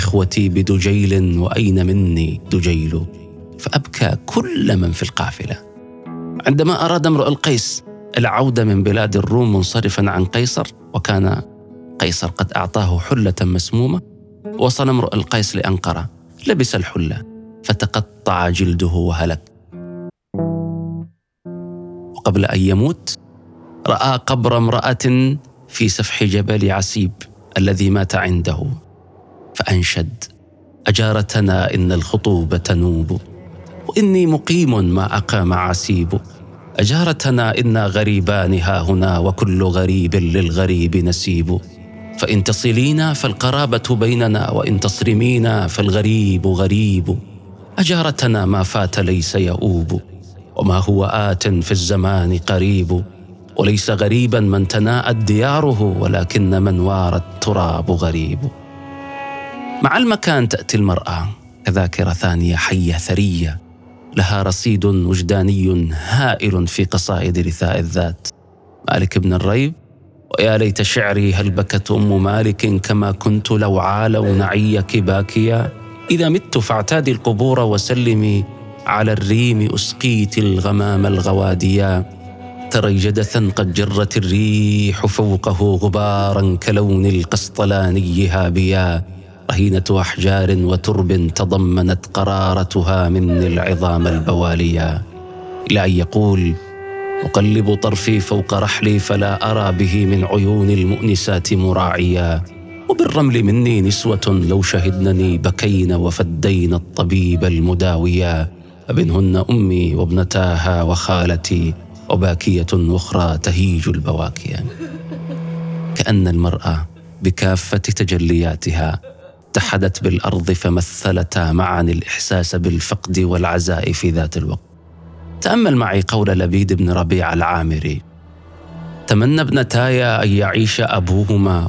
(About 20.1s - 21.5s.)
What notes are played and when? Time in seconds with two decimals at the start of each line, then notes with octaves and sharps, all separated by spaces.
20.34 G2 E3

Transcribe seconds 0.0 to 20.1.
إخوتي بدجيل وأين مني دجيل فأبكى كل من في القافلة. عندما أراد امرؤ القيس العودة من بلاد الروم منصرفا عن قيصر وكان قيصر قد أعطاه حلة مسمومة وصل امرؤ القيس لأنقرة لبس الحلة فتقطع جلده وهلك.